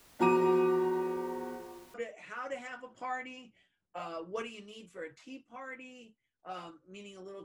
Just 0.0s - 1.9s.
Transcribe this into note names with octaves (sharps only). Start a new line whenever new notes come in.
E2 F3 F#4 A#5 D6 D#7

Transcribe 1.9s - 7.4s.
to how to have a party. Uh, what do you need for a tea party? Um, meaning a little